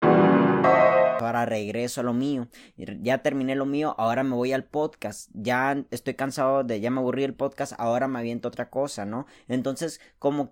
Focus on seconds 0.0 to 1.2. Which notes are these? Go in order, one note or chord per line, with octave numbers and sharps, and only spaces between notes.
F2 A#2 C#3 E3 G3 F#4
C5 D#5 E5 F#5 A5 C#6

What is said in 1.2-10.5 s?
ahora regreso a lo mío. Ya terminé lo mío, ahora me voy al podcast. Ya estoy cansado de, ya me aburrí el podcast, ahora me aviento otra cosa, ¿no? Entonces, como